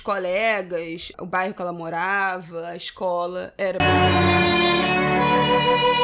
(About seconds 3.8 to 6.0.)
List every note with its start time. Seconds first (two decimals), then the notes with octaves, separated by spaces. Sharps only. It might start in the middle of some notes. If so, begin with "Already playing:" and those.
Already playing: F#2 D3 F#3 F#4
4.09 F4
4.47 D2 D3 F#3
4.82 F#4
5.19 B4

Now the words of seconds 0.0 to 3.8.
colegas, o bairro que ela morava, a escola, era